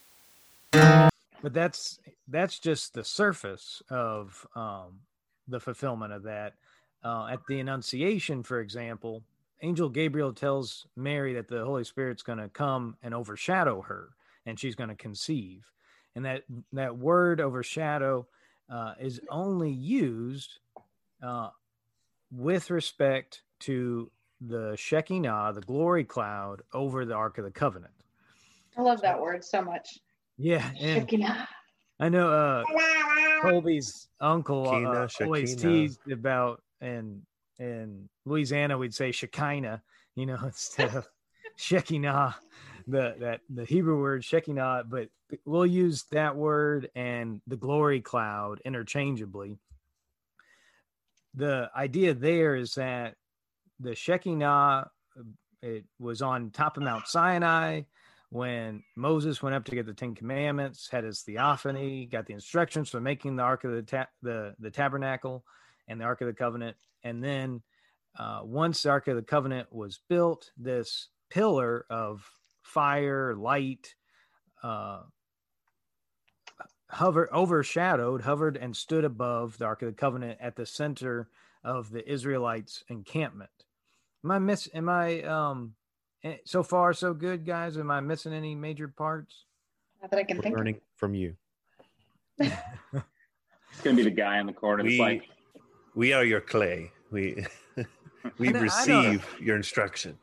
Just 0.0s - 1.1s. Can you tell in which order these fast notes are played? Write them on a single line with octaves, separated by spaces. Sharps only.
D#3 E3 D#4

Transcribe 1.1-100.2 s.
But that's that's just the surface of um, the fulfillment of that. Uh, at the Annunciation, for example, Angel Gabriel tells Mary that the Holy Spirit's going to come and overshadow her, and she's going to conceive. And that that word overshadow uh, is only used uh, with respect to the Shekinah, the glory cloud over the Ark of the Covenant. I love that word so much. Yeah, and Shekinah. I know uh, Colby's uncle uh, always teased about, and in Louisiana we'd say Shekinah, you know, instead of Shekinah, the that the Hebrew word Shekinah, but we'll use that word and the glory cloud interchangeably. The idea there is that the Shekinah it was on top of Mount Sinai when Moses went up to get the Ten Commandments, had his theophany, got the instructions for making the Ark of the ta- the the tabernacle and the Ark of the Covenant, and then uh, once the Ark of the Covenant was built, this pillar of fire, light, uh, hovered, overshadowed, hovered, and stood above the Ark of the Covenant at the center of the Israelites' encampment. Am I miss? Am I um? eh, So far, so good, guys. Am I missing any major parts? Not that I can we're think. of. learning from you. It's gonna be the guy in the corner that's We like, we are your clay. We we I receive your instruction.